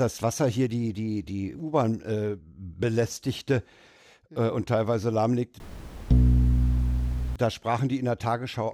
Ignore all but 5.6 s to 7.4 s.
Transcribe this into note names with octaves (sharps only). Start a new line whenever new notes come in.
B1